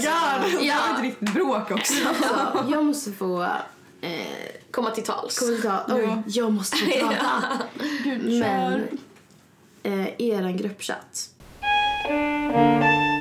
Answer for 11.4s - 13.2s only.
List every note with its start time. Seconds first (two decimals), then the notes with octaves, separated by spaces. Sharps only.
11.64 G#5
12.08 D4
12.52 D3 A#3
12.83 A5